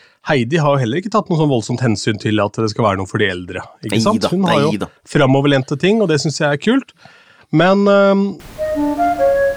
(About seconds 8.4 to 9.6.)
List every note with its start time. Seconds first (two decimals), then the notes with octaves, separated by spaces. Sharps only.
8.59 D#5
8.75 D4
8.97 F5
9.19 C#5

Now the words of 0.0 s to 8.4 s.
Heidi har jo heller ikke tatt noe sånn voldsomt hensyn til at det skal være noe for de eldre. ikke sant? Hun har jo framoverlente ting, og det syns jeg er kult. Men øh,